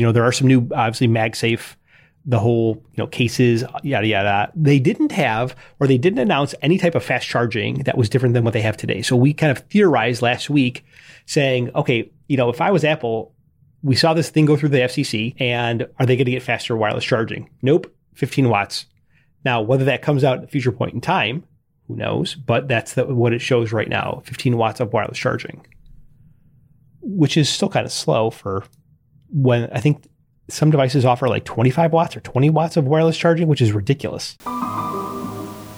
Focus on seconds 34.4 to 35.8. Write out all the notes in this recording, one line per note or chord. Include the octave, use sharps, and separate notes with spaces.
B3 B5 D6
G#2 C6 D#6
D#3 B5 D6
G3
B3
G#2
D#4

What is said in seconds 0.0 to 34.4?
You know, there are some new, obviously, MagSafe, the whole, you know, cases, yada, yada. They didn't have, or they didn't announce any type of fast charging that was different than what they have today. So we kind of theorized last week saying, okay, you know, if I was Apple, we saw this thing go through the FCC and are they going to get faster wireless charging? Nope, 15 watts. Now, whether that comes out at a future point in time, who knows? But that's the, what it shows right now 15 watts of wireless charging, which is still kind of slow for when I think some devices offer like 25 watts or 20 watts of wireless charging, which is ridiculous.